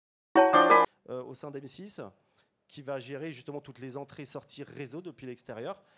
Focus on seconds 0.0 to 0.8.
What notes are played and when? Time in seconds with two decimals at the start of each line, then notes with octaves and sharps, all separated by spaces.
0.35 E4 F#4 C#5 A5
0.53 F3 D4 G5
0.70 D4 A#4 G#5 B5